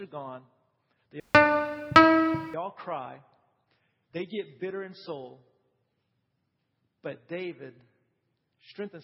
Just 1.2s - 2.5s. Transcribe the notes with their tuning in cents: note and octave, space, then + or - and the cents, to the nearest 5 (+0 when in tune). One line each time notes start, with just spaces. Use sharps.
D4 +20
E4 -40